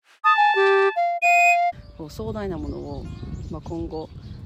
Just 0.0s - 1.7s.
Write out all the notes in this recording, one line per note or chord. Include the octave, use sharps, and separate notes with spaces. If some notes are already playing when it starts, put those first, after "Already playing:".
A5 D#6
G#5
G4
F5
F5 D#7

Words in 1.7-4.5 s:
壮大なものを、まあ、今後